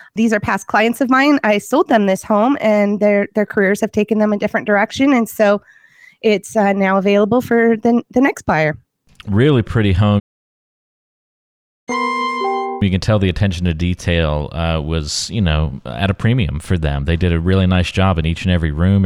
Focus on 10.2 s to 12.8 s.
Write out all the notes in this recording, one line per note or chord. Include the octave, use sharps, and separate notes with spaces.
B3 A#4 B5 C6
G4 G5